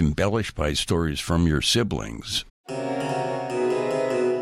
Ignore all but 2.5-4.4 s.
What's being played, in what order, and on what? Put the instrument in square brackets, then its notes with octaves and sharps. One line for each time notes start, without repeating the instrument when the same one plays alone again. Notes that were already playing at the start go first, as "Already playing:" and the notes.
[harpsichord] C3 [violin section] A#3 C#4 F#4 A#4
[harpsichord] C#3
C3
[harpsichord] B2 [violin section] C4 D#4 G#4 B4 E5
[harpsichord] C3
C3
B2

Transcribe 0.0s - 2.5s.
embellished by stories from your siblings